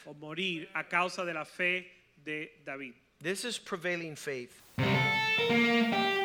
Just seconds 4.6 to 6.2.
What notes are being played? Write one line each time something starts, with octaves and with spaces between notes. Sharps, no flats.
C3 G3
A4
A#4
A#3
G4